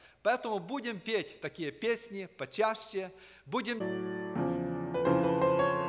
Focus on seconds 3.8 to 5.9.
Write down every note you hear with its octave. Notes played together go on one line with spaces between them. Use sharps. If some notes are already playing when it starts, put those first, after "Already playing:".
Already playing: A2 F#3 D5
E2 C#3 F3
B4
F2 C#3 E3 C5
B4
C5
C#5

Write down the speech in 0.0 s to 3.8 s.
Поэтому будем петь такие песни почаще, будем